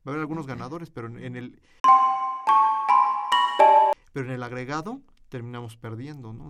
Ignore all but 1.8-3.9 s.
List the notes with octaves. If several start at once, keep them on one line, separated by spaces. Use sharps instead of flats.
G5 C6
A5 C#6
G#5 B5 C6
B5 C#6 A#6 F#7
G4 D5 D#5 G#5 A5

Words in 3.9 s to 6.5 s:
pero en el agregado terminamos perdiendo, ¿no?